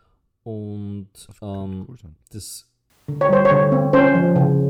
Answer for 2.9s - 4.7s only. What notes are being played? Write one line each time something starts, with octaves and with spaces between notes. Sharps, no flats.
D3
C#5
G3 C5
C#5
D3
C4
C#4 C5
F3
C#3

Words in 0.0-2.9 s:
Und Das ähm, cool das